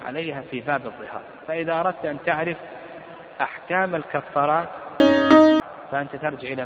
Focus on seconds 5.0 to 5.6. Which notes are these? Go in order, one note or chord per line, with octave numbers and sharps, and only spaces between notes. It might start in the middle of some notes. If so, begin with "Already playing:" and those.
Already playing: C#4 D#4
D#4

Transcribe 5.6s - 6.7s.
فأنت ترجع إلى